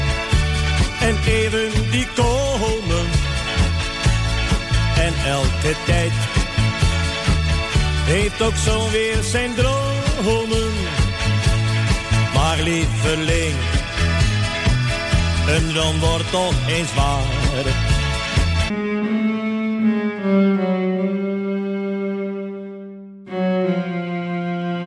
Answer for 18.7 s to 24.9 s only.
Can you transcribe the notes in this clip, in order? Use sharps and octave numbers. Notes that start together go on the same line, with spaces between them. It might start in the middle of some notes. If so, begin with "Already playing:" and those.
Already playing: G#3
A3
G#3
G3
F#3
G3
F#3
F3